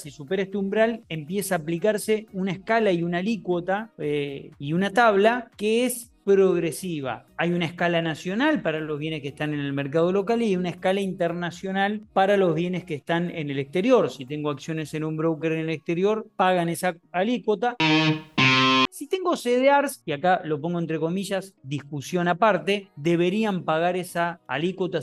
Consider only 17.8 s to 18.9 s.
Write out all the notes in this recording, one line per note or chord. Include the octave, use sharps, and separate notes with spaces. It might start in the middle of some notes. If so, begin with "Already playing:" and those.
Already playing: D#3
C3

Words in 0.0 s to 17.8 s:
Si supera este umbral empieza a aplicarse una escala y una alícuota eh, y una tabla que es progresiva. Hay una escala nacional para los bienes que están en el mercado local y una escala internacional para los bienes que están en el exterior. Si tengo acciones en un broker en el exterior, pagan esa alícuota.